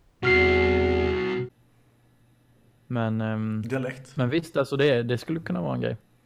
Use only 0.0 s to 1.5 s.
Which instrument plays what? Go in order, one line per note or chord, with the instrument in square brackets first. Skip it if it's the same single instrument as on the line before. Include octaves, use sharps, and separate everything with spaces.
[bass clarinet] E2 [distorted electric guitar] C3 G3 [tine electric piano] F#4 F6 C7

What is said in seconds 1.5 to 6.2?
Men, ehm, dialekt? Men visst, alltså det, det skulle kunna vara en grej.